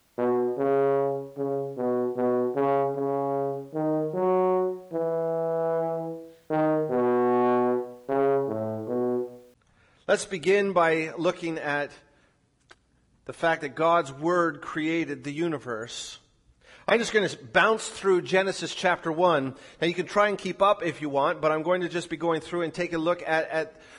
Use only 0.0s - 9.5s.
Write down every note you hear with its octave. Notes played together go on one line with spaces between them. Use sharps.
B2
C#3
C#3
B2
B2
C#3
C#3
D#3
F#3
E3
D#3
B2
C#3
A2
B2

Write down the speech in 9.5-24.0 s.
Let's begin by looking at the fact that God's Word created the universe. I'm just going to bounce through Genesis chapter 1. Now you can try and keep up if you want, but I'm going to just be going through and take a look at, at